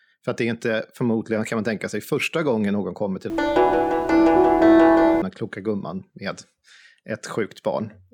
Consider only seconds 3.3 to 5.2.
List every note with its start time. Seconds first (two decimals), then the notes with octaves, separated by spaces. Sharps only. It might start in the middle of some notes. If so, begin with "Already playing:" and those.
Already playing: E4
3.38 D4
3.56 E3 F#4
3.73 E3
3.91 E3
4.09 D4 E4
4.26 E3
4.35 F#4
4.44 E3
4.61 A3 E4
4.79 E3
4.97 D4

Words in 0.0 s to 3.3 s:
För att det är inte förmodligen, kan man tänka sig, första gången någon kommer till